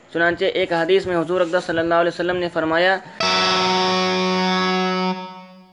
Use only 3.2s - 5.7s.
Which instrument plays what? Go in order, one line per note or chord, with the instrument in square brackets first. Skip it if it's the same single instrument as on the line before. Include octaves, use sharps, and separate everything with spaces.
[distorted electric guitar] F#3 E5